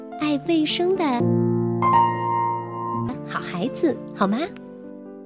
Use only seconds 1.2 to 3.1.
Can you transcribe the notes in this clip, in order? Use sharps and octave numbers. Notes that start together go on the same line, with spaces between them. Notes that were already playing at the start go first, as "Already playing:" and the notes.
Already playing: A#2 F3
C6
A#5
A#2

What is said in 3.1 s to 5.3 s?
好孩子，好吗？”